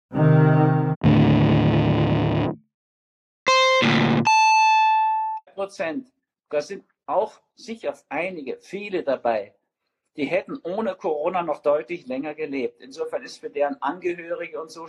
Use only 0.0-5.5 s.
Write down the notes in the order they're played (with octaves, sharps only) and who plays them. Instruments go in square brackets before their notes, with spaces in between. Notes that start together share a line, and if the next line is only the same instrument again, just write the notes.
[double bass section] C3 D#3
[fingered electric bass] D#2 A2 D3
[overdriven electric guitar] C5
D2 A#2
A5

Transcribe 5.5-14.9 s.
Prozent, da sind auch sicher einige, viele dabei, die hätten ohne Corona noch deutlich länger gelebt. Insofern ist für deren Angehörige und so